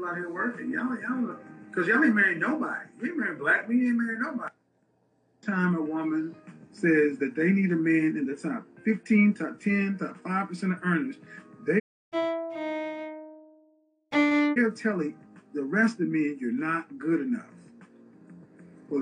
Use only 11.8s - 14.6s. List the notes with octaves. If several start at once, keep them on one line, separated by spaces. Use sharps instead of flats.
E4
D#4
D4